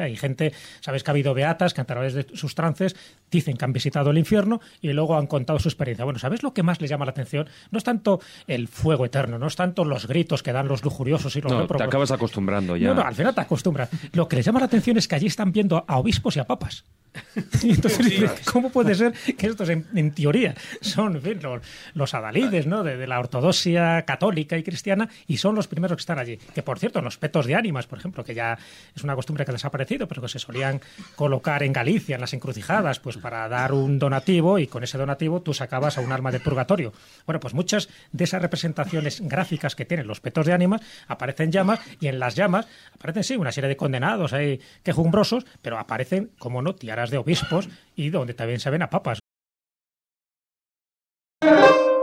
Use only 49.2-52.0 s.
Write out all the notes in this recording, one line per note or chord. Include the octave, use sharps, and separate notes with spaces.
D#4
D4
C#4
G4
C5